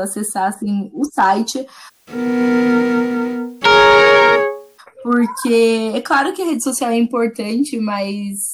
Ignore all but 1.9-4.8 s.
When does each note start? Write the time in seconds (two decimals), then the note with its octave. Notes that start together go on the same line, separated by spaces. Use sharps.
2.12 B3 A#4
3.65 G#4 A#4 C#5